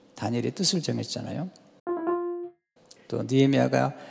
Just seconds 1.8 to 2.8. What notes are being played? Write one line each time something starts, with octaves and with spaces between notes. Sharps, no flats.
F4
E4
F4